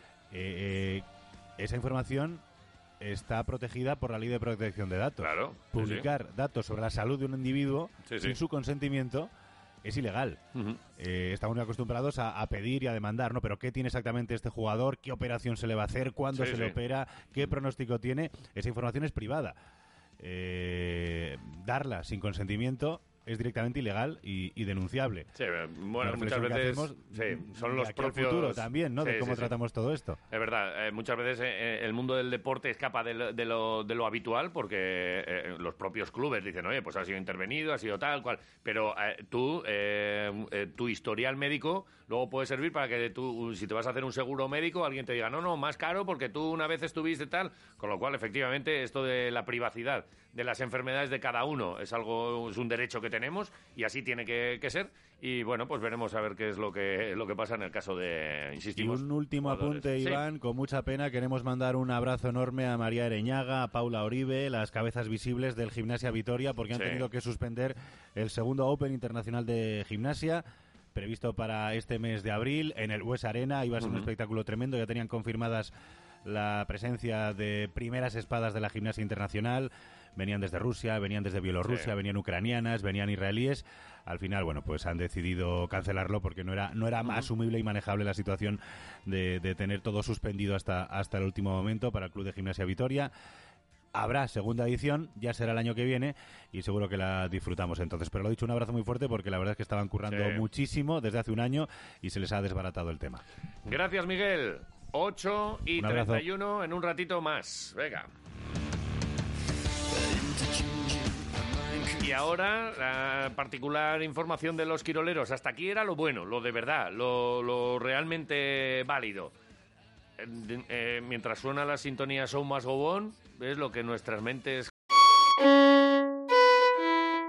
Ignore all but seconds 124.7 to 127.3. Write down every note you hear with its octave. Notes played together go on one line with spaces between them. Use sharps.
C#6
C#4
B4
E4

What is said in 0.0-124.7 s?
Eh, eh, esa información está protegida por la ley de protección de datos. Claro. sí, Publicar datos sobre la salud de un individuo Sí, sin su consentimiento es ilegal. Eh, estamos muy acostumbrados a, a pedir y a demandar, ¿no? Pero ¿qué tiene exactamente este jugador? ¿Qué operación se le va a hacer? ¿Cuándo Sí, se sí. le opera? ¿Qué pronóstico tiene? Esa información es privada. Eh, darla sin consentimiento es directamente ilegal y, y denunciable. Sí, bueno, muchas veces hacemos, sí, son los propios futuro también, ¿no? Sí, de cómo tratamos todo esto. Es verdad, eh, muchas veces eh, el mundo del deporte escapa de lo, de lo, de lo habitual porque eh, los propios clubes dicen, oye, pues ha sido intervenido, ha sido tal, cual. Pero eh, tú, eh, eh, tu historial médico luego puede servir para que tú, si te vas a hacer un seguro médico, alguien te diga, no, no, más caro porque tú una vez estuviste tal. Con lo cual, efectivamente, esto de la privacidad de las enfermedades de cada uno es algo, es un derecho que tenemos y así tiene que, que ser. Y bueno, pues veremos a ver qué es lo que, lo que pasa en el caso de, Y insistimos. un último jugadores. apunte, Sí. Iván. Con mucha pena queremos mandar un abrazo enorme a María Ereñaga, a Paula Oribe, las cabezas visibles del Gimnasia Vitoria, porque han Sí. tenido que suspender el segundo Open Internacional de Gimnasia previsto para este mes de abril en el West Arena. Iba a ser un Ujú. espectáculo tremendo. Ya tenían confirmadas la presencia de primeras espadas de la gimnasia internacional. Venían desde Rusia, venían desde Bielorrusia, Sí. venían ucranianas, venían israelíes. Al final, bueno, pues han decidido cancelarlo porque no era, no era asumible y manejable la situación de, de tener todo suspendido hasta, hasta el último momento para el Club de Gimnasia Vitoria. Habrá segunda edición, ya será el año que viene y seguro que la disfrutamos entonces. Pero lo he dicho, un abrazo muy fuerte porque la verdad es que estaban currando Sí. muchísimo desde hace un año y se les ha desbaratado el tema. Gracias, Miguel. 8 y Un abrazo. 31 en un ratito más. Venga. Y ahora, la particular información de los quiroleros. Hasta aquí era lo bueno, lo de verdad, lo, lo realmente válido. Eh, eh, mientras suena la sintonía Show Más Go On, es lo que nuestras mentes